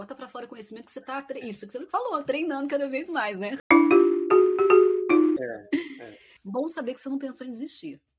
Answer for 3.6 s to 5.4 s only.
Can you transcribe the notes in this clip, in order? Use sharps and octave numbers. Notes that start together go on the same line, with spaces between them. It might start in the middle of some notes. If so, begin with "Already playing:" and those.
D4 E4
F4 G4
F#4 G#4
G4
F#4 G#4
D#4 F4